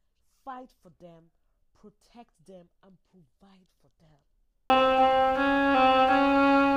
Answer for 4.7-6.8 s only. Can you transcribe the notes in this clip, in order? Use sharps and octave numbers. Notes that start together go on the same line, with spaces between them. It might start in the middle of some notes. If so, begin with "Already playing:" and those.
Already playing: C4
C4
C#4
C4
C#4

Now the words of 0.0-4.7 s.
fight for them, protect them, and provide for them.